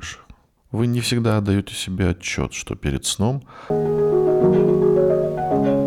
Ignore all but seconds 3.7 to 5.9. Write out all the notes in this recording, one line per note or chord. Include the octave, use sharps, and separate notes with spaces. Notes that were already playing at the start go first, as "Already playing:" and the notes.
Already playing: D#3 A#3 G#4 D#5 F#5
G#4
G#4
F#4
D#4
D#3 F#3 A#3 F#4
G#4
F#4
G#4
C#5
D#5
D#5
F#5
C#3 G#3 D#5
C#5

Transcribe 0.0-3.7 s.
же. Вы не всегда отдаете себе отчет, что перед сном